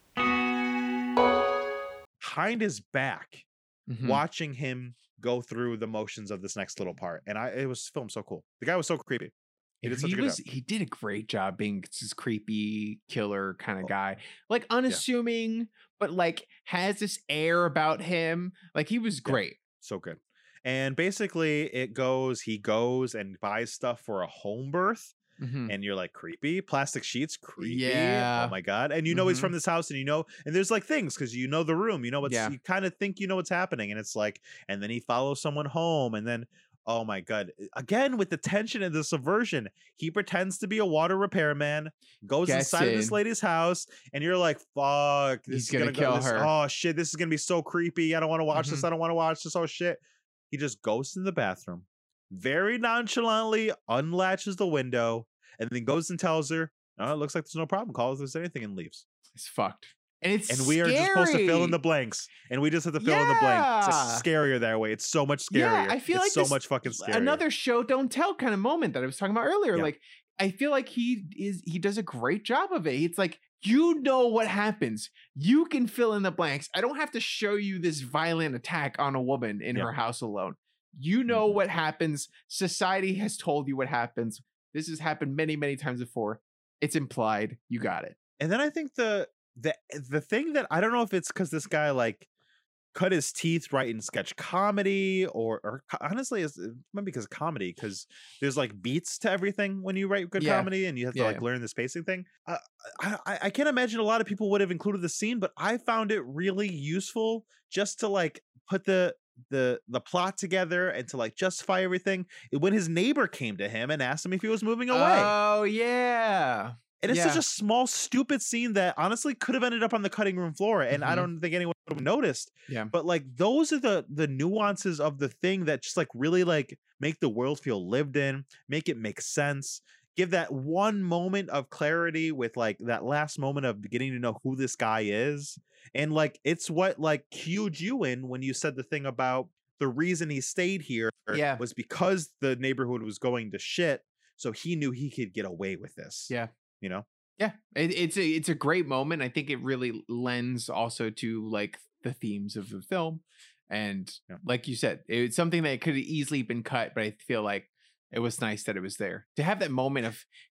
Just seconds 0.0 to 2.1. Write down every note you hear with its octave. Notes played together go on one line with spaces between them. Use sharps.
B3 F#4 G#5 D#6
G#4 B4 C#5 F#5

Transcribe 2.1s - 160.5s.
behind his back, Mm-hmm. watching him go through the motions of this next little part. And I, it was filmed so cool. The guy was so creepy. He did such a good was job. he did a great job being this creepy killer kind of Oh. guy like unassuming but like has this air about him like he was great So good. And basically, it goes. He goes and buys stuff for a home birth. Mhm. and you're like creepy plastic sheets creepy Yeah. oh my god and you know he's Mhm. from this house and you know and there's like things because you know the room you know what's Yeah. you kind of think you know what's happening and it's like and then he follows someone home and then oh my god again with the tension and the subversion he pretends to be a water repairman goes Gets inside of this lady's house and you're like fuck this He's is gonna gonna, kill go this, her. oh shit this is gonna be so creepy i don't want to watch this Mhm. i don't want to watch this oh shit he just goes in the bathroom very nonchalantly unlatches the window and then goes and tells her, "Oh, it looks like there's no problem. Call if there's anything," and leaves. it's fucked and it's And we are just supposed to fill in the blanks, and we just have to fill in the blank. It's scarier that way. It's so much scarier. Yeah, I feel it's like so much fucking scarier. another show don't tell kind of moment that I was talking about earlier. Yeah. Like I feel like he is he does a great job of it. It's like You know what happens. You can fill in the blanks. I don't have to show you this violent attack on a woman in Yeah. her house alone. You know Mhm. what happens. Society has told you what happens. This has happened many, many times before. It's implied. You got it. And then I think the the the thing that I don't know if it's because this guy like cut his teeth writing sketch comedy or or honestly it's, it might be because of comedy because there's like beats to everything when you write good Yeah. comedy and you have to Yeah, like learn the spacing thing. Uh, I I can't imagine a lot of people would have included the scene, but I found it really useful just to like put the the the plot together and to like justify everything when his neighbor came to him and asked him if he was moving away. Oh, yeah. And it's such a small, stupid scene that honestly could have ended up on the cutting room floor, and I Mhm. don't think anyone would have noticed. Yeah. But like those are the the nuances of the thing that just like really like make the world feel lived in, make it make sense, give that one moment of clarity with like that last moment of getting to know who this guy is, and like it's what like cued you in when you said the thing about the reason he stayed here Yeah. was because the neighborhood was going to shit, so he knew he could get away with this. Yeah. you know. Yeah, it, it's a it's a great moment. I think it really lends also to like the themes of the film, and Yeah. like you said, it's something that could have easily been cut, but I feel like it was nice that it was there to have that moment of